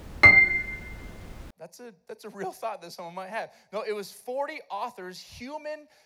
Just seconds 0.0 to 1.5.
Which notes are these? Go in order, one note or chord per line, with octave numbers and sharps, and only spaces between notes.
C7